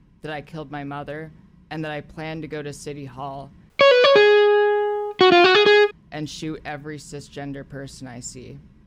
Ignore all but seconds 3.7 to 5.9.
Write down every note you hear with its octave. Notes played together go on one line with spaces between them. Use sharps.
C#5
B4
C#5
G#4
F#4
F4
F#4
G#4
G#4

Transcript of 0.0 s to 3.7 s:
that I killed my mother, and that I plan to go to City Hall